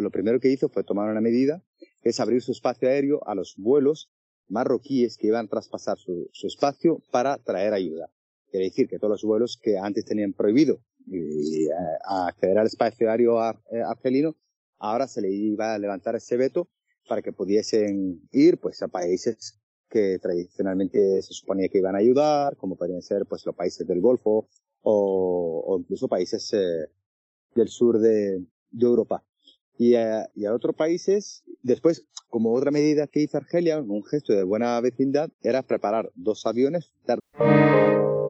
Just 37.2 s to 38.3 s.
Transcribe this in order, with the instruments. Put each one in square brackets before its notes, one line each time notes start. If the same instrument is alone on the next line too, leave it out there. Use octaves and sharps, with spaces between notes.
[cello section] D3 G#3 D#4 [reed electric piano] A#4 D5
[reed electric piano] G#4 C5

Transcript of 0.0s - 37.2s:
lo primero que hizo fue tomar una medida, que es abrir su espacio aéreo a los vuelos marroquíes que iban a traspasar su, espacio para traer ayuda. Quiere decir que todos los vuelos que antes tenían prohibido eh, acceder al espacio aéreo eh, argelino, ahora se le iba a levantar ese veto para que pudiesen ir pues a países que tradicionalmente se suponía que iban a ayudar, como podrían ser pues los países del Golfo o, o incluso países eh, del sur de, Europa. Y a, otros países, después, como otra medida que hizo Argelia, un gesto de buena vecindad, era preparar dos aviones, dar